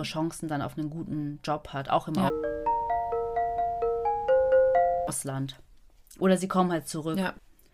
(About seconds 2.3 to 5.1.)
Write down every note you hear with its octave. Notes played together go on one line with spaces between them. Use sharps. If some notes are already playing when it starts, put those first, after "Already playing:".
Already playing: D#4 A#4
D5
A#5
F5
A#4
F5
F5
A#4
G#5
C5
C5
F5